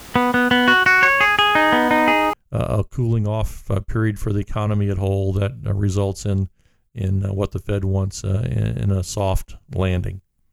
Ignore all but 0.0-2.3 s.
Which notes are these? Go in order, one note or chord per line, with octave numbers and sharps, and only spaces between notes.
B3
B3
B3
F#4
F#4
C#5
G#4
G#4
D#4
B3
D#4
G#4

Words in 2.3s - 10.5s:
a cooling off period for the economy at whole that results in in what the Fed wants in, in a soft landing.